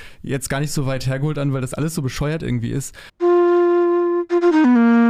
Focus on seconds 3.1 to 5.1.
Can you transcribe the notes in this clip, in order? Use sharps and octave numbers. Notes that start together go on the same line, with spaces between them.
F4
F4
F4
D#4
B3
A#3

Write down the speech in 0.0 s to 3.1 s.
jetzt gar nicht so weit hergeholt an, weil das alles so bescheuert irgendwie ist.